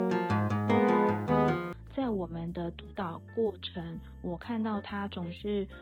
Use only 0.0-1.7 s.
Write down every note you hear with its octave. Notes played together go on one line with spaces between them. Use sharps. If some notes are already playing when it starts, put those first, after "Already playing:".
Already playing: F#3 A#3
F3
G#2
G#2
G#3 A#3 B3
F3
G#2
D#2 G#3 B3
F3